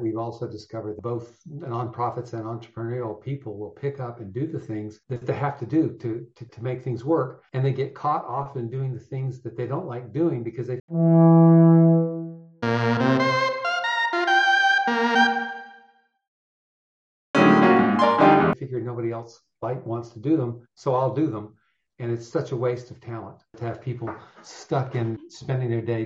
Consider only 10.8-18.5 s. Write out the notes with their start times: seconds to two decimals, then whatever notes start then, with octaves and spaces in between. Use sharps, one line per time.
10.91 E3
12.63 A#2
13.00 C3
13.20 C5
13.65 F5
13.84 A#5
14.13 F4
14.27 G5
14.87 A#3
15.15 G5
17.35 A2 D3 D#3 F#3 G#3 C#4
17.61 A#2 A#3 C#4 F#4
17.79 G#2
17.99 A#4 D5 G#5 C6
18.18 D3 F3 G3 D#4 F4 G4
18.37 E2 G#3